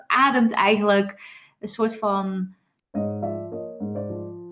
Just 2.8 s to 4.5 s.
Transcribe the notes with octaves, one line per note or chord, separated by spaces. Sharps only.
G#2 C#5 D#5
F3 D5 E5
A#3 C#5 D#5
G#2
C5 D5
F3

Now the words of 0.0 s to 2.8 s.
ademt eigenlijk een soort van.